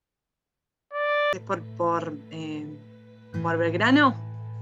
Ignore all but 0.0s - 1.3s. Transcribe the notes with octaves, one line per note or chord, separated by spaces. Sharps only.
D5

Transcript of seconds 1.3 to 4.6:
¿Es por, por, eh, por Belgrano?